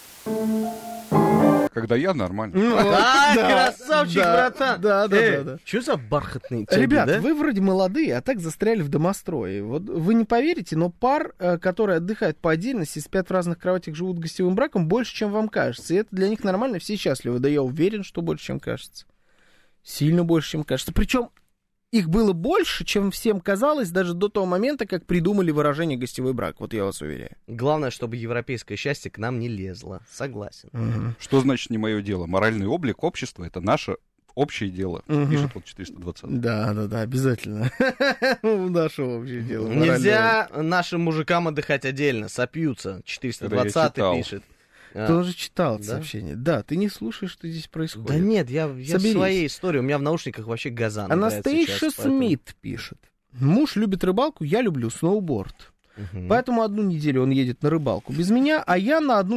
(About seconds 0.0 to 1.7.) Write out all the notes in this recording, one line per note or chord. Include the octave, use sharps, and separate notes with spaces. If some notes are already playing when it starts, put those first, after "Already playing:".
A3
F5
F1 A2 E3 G4 G#5 C6
D4 C5 D5